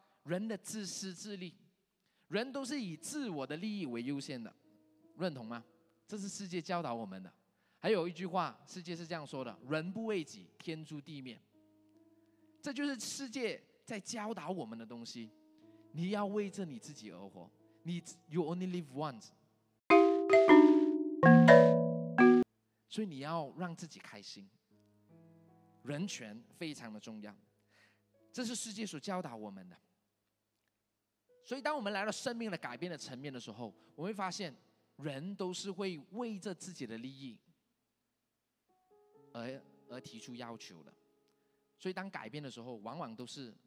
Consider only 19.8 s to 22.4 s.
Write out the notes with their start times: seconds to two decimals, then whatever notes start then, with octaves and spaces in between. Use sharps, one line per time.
19.90 E4 G4 F5
20.29 G4 E5
20.48 D4 D#4 F#4
21.23 E3 A#3
21.48 B4 C#5 D5 E5 B5
22.18 B3 F#4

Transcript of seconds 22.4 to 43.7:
所以你要让自己开心，人权非常的重要，这是世界所教导我们的。所以当我们来到生命的改变的层面的时候，我们会发现人都是会为着自己的利益而而提出要求的。所以当改变的时候，往往都是